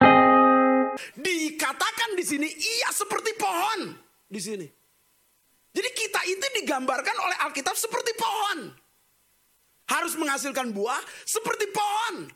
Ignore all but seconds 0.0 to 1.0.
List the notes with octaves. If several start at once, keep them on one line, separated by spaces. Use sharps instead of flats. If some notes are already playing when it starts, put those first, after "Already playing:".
C4 G#4 D#5